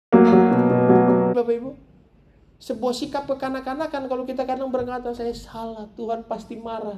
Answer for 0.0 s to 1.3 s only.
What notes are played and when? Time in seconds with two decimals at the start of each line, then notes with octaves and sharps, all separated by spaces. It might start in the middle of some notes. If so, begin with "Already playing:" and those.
0.12 F#3 A#3
0.32 F#3
0.51 B2
0.70 B2
0.89 F#3
1.08 F#3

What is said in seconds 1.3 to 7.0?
Bapak Ibu? sebuah sikap kekanak-kanakan kalau kita kadang berkata saya salah, Tuhan pasti marah